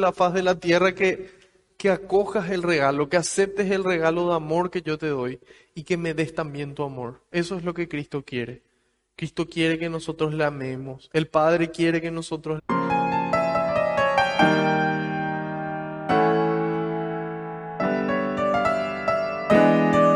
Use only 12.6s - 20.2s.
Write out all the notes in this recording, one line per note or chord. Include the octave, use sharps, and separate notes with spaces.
C#3 F3 A#3 C6
G#5
A5
E5
E5
D5
D#5
C#5
G5
D#3 G3 A#3 D#4 G5
E3 A3 C#4 E4 F#5
D3 G3 B3 E5
C#5
D5
F5
E5
E5
E3 G#3 B3 D4 D#5
D5